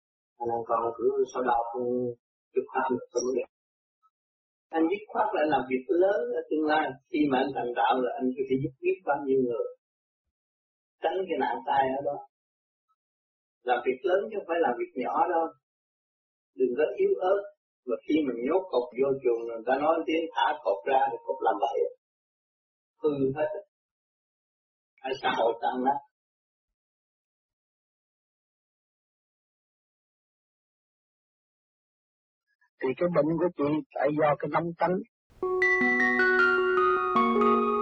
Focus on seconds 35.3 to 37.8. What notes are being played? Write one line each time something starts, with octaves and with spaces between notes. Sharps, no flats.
F#4
F#4 B6
B3 B6
F#4 A#6
F#4 F#6
F#4 F6
F#4
F#4 D#6
F#4
A#3 C#6
G#4
D#6
G#4